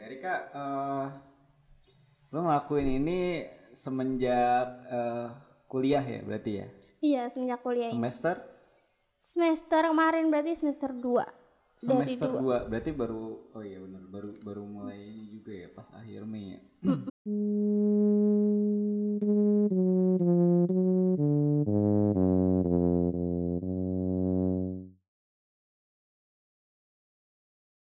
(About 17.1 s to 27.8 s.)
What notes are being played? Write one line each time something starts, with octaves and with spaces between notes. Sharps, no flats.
G#3
G#3
F#3
F3
F#3
D3
G#2
F#2
F2
F2
F#2